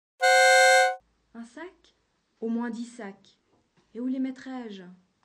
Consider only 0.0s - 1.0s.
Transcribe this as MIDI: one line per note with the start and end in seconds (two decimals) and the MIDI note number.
0.23 0.89 72
0.23 0.89 78